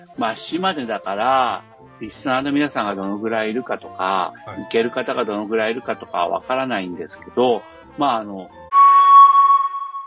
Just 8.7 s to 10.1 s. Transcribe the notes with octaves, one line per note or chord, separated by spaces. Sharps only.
C#6